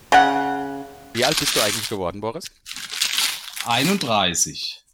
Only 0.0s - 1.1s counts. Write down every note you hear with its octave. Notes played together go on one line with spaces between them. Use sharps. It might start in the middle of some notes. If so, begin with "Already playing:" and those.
C#3 F#5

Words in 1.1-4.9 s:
Wie alt bist du eigentlich geworden, Boris? 31.